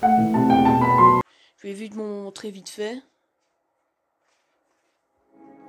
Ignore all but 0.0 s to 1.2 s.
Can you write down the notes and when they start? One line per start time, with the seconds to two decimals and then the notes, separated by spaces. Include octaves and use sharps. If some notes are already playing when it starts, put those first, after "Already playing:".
0.02 A3 F#5
0.18 E3
0.34 C3 A5
0.50 E2 G5
0.65 B2 A5
0.81 B3 B5
0.98 F#3 C6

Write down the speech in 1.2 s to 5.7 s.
je vais vite montrer vite fait.